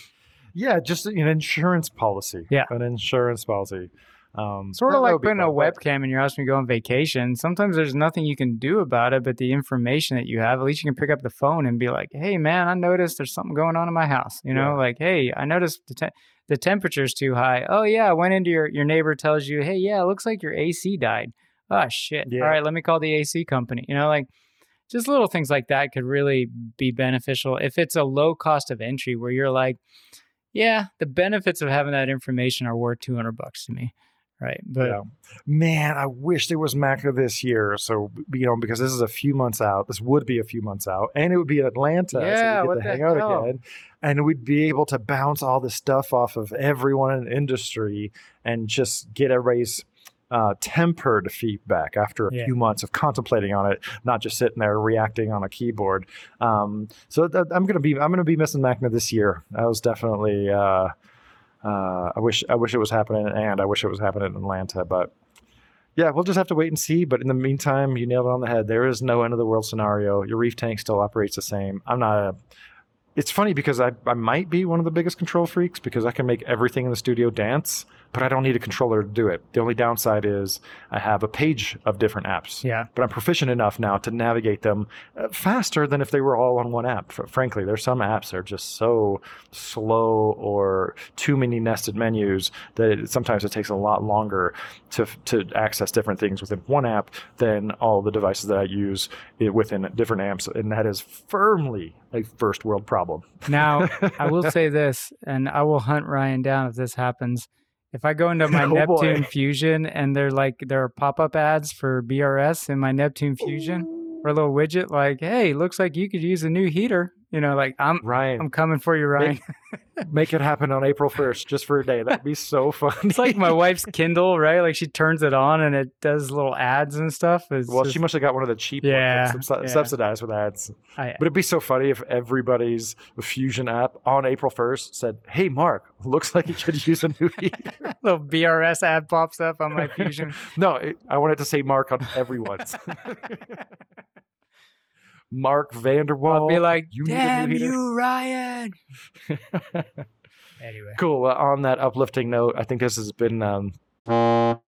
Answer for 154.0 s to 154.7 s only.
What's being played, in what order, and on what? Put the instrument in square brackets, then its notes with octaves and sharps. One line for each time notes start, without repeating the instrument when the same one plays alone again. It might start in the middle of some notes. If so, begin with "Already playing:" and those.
[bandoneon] A#2